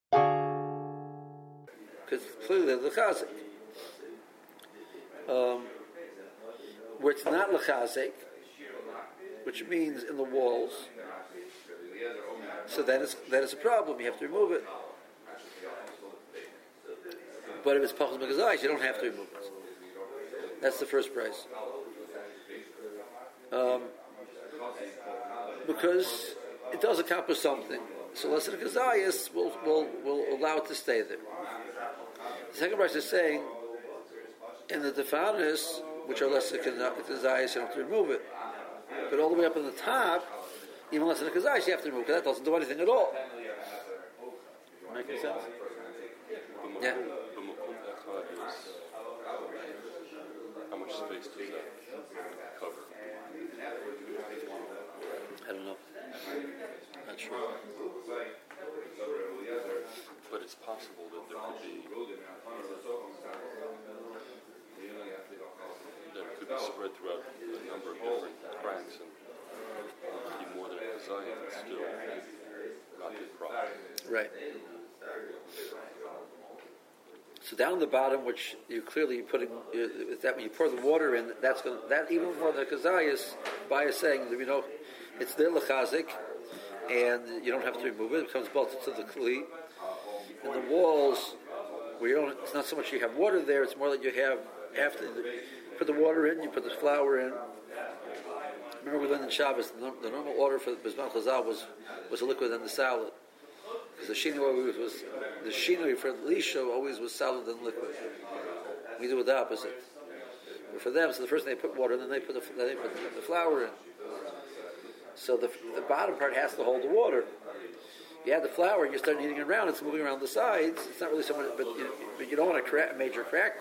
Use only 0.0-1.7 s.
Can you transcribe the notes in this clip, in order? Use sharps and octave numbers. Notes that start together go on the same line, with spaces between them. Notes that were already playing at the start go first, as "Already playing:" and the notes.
D3 F#4 G#4 F5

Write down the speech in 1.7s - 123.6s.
because clearly they're lechazik. Um, where it's not lechazik, which means in the walls, so that is that is a problem. You have to remove it. But if it's pachas megazayis, you don't have to remove it. That's the first price. Um, because it does accomplish something. So lesson kazayas will, will, will allow it to stay there. The second price is saying, in the defanis, which are less kazayas, you have to remove it. But all the way up in the top, even less than kazayas, you have to remove it, because that doesn't do anything at all. Making sense? Yeah. How much space does that I don't know. Not sure. But it's possible that there could be that could be spread throughout a number of different cracks and be more than a kazayim and still not problem. Right. So down the bottom, which you clearly putting that when you pour the water in, that's going that even for the kazayas by saying you know it's there lechazik, and you don't have to remove it. It becomes bolted to the kli. And the walls, you don't, it's not so much you have water there; it's more that you have after you put the water in, you put the flour in. Remember, we learned in Shabbos the, the normal order for bisman chazal was was a liquid and the salad. Because the shinui always was the shinui for lisha always was solid and liquid. We do it the opposite. But for them, so the first thing they put water, then they put the then they put the flour in. So the, the bottom part has to hold the water. You add the flour you start kneading it around. It's moving around the sides. It's not really so much, but you, but you don't want a crack, major crack